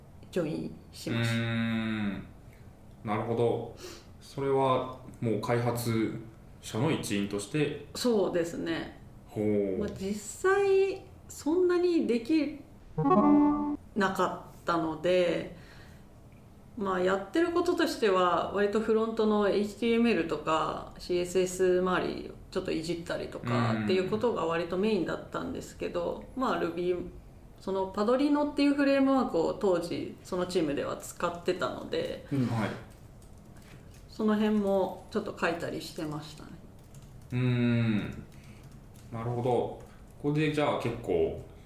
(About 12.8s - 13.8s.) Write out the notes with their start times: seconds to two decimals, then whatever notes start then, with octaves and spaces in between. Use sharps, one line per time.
12.98 D#3
13.04 C#4
13.10 F#4
13.16 G#3
13.22 D4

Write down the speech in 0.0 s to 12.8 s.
ジョインしましうーん。なるほど。それはもう開発者の一員として？たそうですね、ほう、まあ、実際そんなにでき